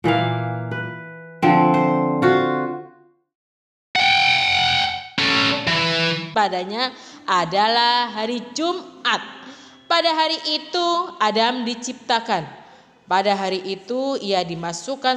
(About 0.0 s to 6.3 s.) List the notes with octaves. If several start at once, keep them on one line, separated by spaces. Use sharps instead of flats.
A#2 E3 A#3 F5
B4
D3 F3 C4
C5
F4 F#4 C5
F#5 G5
C#4 A4
E3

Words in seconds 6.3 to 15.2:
padanya adalah hari Jumat. Pada hari itu Adam diciptakan. Pada hari itu ia dimasukkan